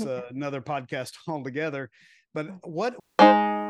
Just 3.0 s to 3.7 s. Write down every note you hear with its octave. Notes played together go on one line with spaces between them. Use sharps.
G#3 D#4 C5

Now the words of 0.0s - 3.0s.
uh, another podcast altogether. But what